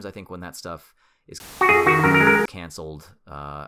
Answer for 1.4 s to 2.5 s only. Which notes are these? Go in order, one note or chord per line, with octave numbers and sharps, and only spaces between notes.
F#4
F2 G#4
D#3 F#4
F#2 A#4
A#4
G#3
A#4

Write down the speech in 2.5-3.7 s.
canceled, uh,